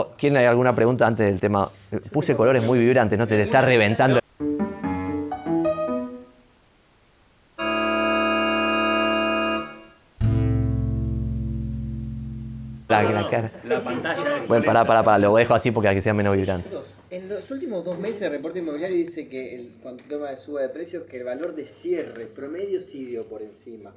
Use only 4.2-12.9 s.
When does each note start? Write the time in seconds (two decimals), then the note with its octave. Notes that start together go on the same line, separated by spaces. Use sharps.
4.40 D3
4.59 G3
4.84 F#2
5.08 D3
5.31 F#5
5.46 E3
5.65 D#5
5.88 B3
7.59 D2 E4 C#5 D#6 F6
10.21 C2 A2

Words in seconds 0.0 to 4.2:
¿Quién hay alguna pregunta antes del tema? Puse colores muy vibrantes, ¿no? Te está reventando